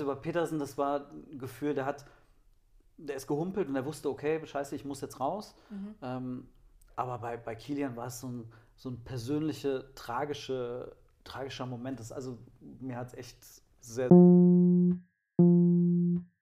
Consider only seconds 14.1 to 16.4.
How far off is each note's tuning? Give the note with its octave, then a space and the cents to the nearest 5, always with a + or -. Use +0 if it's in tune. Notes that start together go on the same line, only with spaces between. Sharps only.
F3 +30
F3 -5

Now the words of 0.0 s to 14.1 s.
du, bei Petersen, das war ein Gefühl, der hat, der ist gehumpelt und er wusste, okay, scheiße, ich muss jetzt raus. Ähm, aber bei, bei Kilian war es so ein, so ein persönlicher, tragische, tragischer Moment. Das, also mir hat es echt sehr,